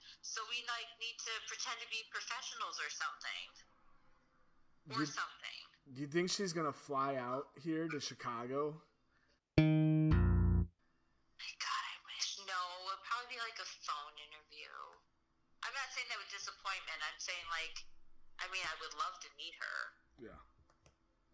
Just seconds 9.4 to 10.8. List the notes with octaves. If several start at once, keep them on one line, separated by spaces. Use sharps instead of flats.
D#3
A#1 F2